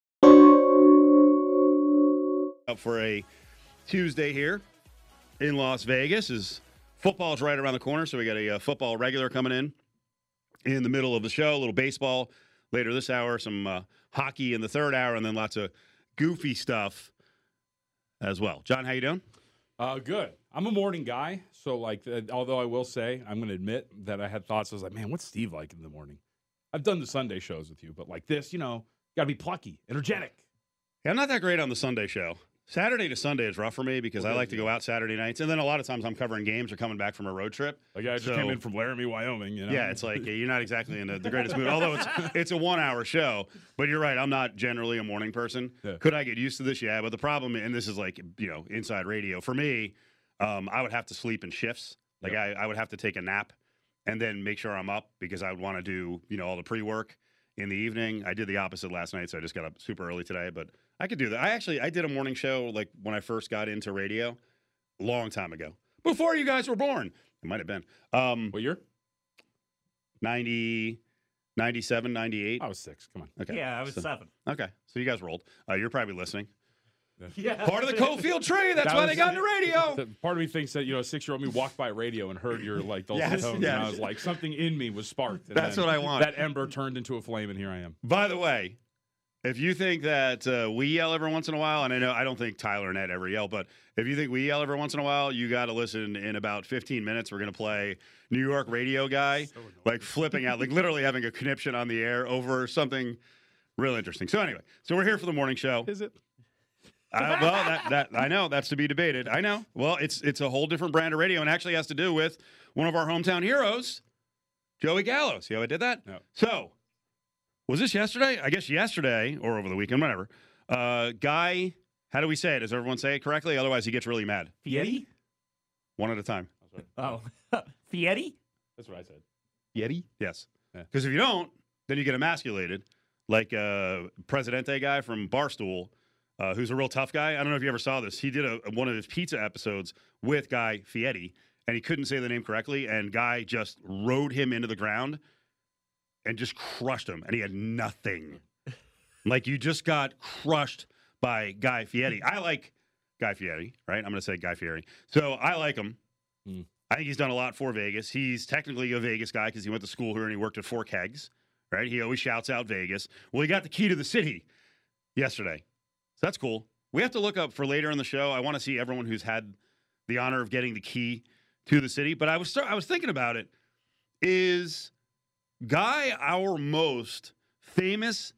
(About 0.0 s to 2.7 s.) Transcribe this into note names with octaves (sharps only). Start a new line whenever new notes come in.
D4 F#4 C5 C#5 C#6